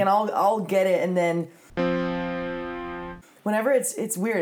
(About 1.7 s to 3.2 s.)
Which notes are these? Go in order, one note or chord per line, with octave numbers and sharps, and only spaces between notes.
F3 C4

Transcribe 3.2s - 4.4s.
whenever it's it's weird.